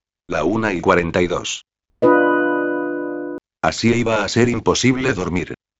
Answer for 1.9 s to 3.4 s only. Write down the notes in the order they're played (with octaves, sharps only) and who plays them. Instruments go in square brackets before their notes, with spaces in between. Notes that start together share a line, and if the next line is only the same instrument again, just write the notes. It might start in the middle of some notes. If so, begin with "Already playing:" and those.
[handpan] D4 F4 B4 D#5